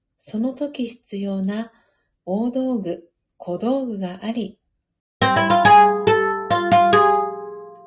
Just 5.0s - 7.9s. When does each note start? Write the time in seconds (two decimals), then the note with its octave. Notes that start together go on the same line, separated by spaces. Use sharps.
5.22 C4
5.36 E4
5.50 F4
5.65 G#4
6.07 A4
6.51 F4
6.72 F4
6.93 G#4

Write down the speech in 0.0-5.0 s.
その時必要な大道具、小道具があり、